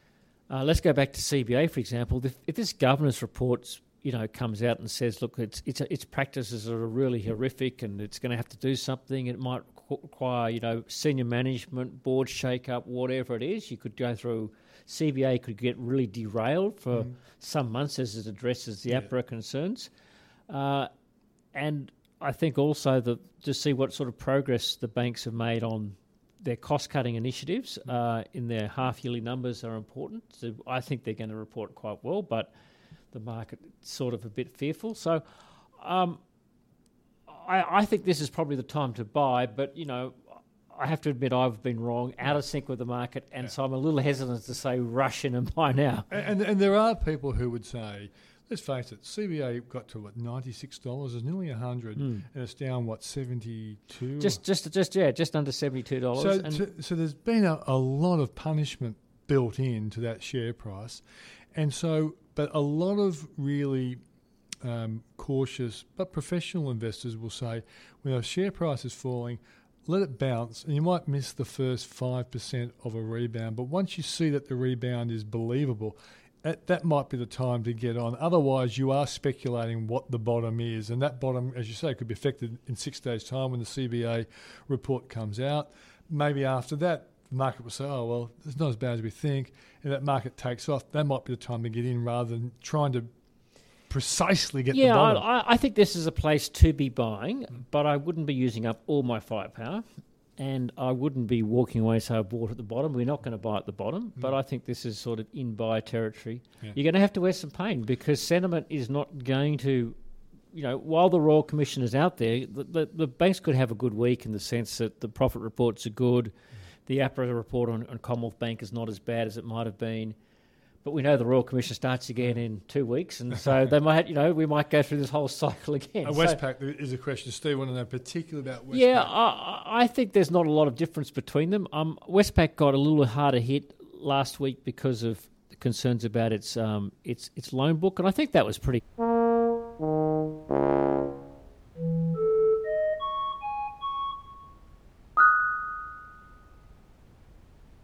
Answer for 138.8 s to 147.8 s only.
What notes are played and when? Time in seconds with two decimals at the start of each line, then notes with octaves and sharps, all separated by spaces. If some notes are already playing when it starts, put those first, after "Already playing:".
138.99 A#3
139.80 D#3
140.49 C#2
141.77 E3
142.16 A4
142.66 D#5
143.01 C#6
143.42 G#5
143.82 C#6
145.17 D#6 F6 F#6